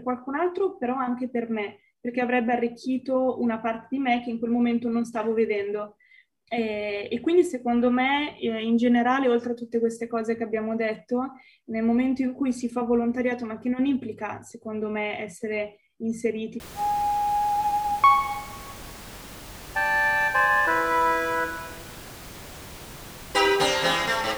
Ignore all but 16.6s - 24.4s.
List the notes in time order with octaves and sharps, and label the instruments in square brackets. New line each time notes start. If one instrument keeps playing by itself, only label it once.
[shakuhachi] G#5
[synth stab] C#6
[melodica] D5 G5 A5
C5 D5 G#5
E4 B4
[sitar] D#4 G4 B4
A#3 C4 D4
E3 G#3 C4
A3
G#2